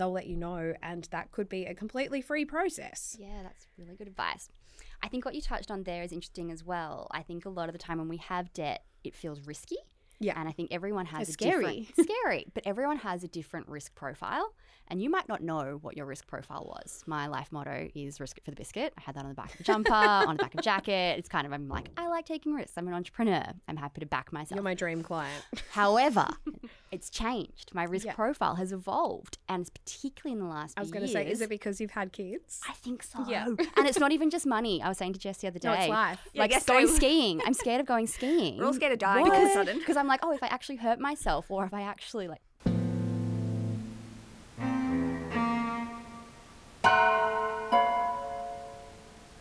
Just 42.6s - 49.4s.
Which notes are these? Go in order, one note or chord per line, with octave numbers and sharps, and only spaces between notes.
A2 F3 B3
A#2 C4
E2
A#3
A3 F#5 A#5 C6 F#6
C#5 F5 B5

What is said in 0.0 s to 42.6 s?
they'll let you know. And that could be a completely free process. Yeah, that's really good advice. I think what you touched on there is interesting as well. I think a lot of the time when we have debt, it feels risky. Yeah. And I think everyone has It's a scary. different scary, but everyone has a different risk profile. And you might not know what your risk profile was. My life motto is risk it for the biscuit. I had that on the back of the jumper, on the back of a jacket. It's kind of I'm like, I like taking risks. I'm an entrepreneur. I'm happy to back myself. You're my dream client. However, it's changed. My risk Yeah. profile has evolved, and it's particularly in the last. I was going to say, is it because you've had kids? I think so. Yeah. and it's not even just money. I was saying to Jess the other day. No, it's life. Yeah, Like yes, going skiing. I'm scared of going skiing. We're all scared of dying all of a sudden. Because I'm like, oh, if I actually hurt myself or if I actually like